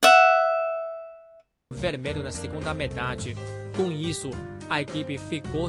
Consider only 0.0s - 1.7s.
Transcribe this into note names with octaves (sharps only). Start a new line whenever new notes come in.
E5 F#5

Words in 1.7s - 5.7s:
vermelho na segunda metade. Com isso, a equipe ficou